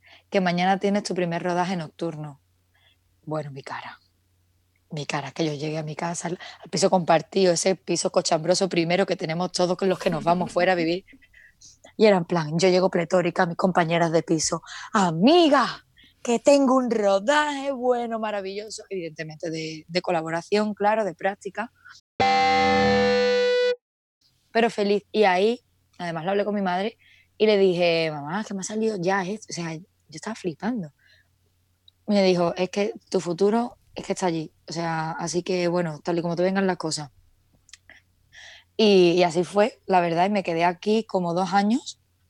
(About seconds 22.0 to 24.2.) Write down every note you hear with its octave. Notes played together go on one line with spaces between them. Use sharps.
B4 G5